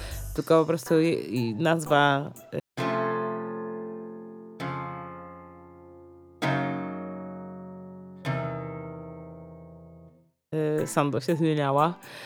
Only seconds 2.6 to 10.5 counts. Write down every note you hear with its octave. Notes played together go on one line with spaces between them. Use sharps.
C3 F3 A3 C#4
F2 C#3 F3
F#2 C#3 F#3 A#3 D#4
E2 C3 D#3